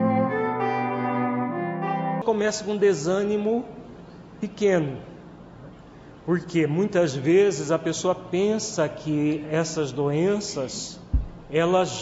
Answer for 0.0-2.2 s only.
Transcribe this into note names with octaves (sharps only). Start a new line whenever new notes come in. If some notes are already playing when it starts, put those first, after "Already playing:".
Already playing: A2 F3 C4
B2 B3 D4 A4
G4
G4
E3 G3 C4 F4
G4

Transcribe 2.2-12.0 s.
começa com desânimo pequeno, porque muitas vezes a pessoa pensa que essas doenças elas